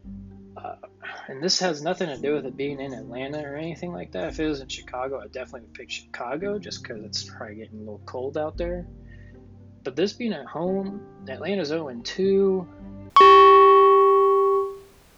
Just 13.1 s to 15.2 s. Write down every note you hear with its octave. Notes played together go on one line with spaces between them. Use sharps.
G4 C#6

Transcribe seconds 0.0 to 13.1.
Uh, and this has nothing to do with it being in Atlanta or anything like that. If it was in Chicago, I'd definitely pick Chicago just because it's probably getting a little cold out there. But this being at home, Atlanta's 0 2.